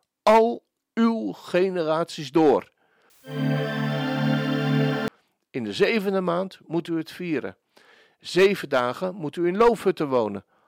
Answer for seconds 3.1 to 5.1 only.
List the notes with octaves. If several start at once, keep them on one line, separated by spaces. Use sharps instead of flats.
D3 A3 C4 G6
A6
F6
G6
F6
G6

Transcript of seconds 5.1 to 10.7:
In de zevende maand moet u het vieren. Zeven dagen moet u in loofhutten wonen.